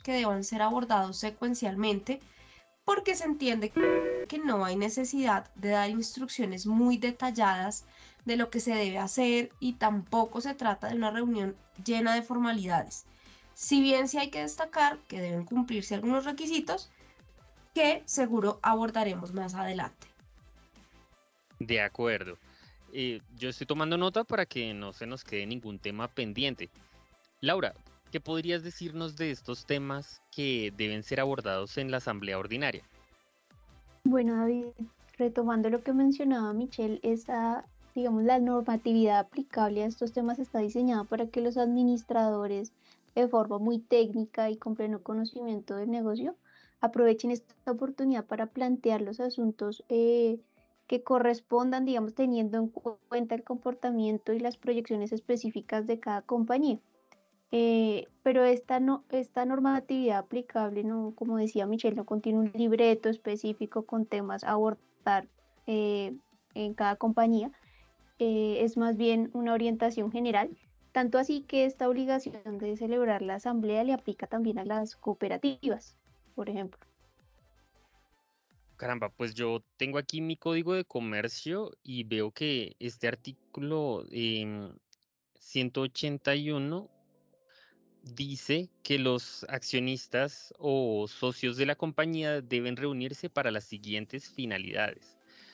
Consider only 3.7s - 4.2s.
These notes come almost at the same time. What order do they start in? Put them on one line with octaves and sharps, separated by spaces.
E4 F#4 B4 D5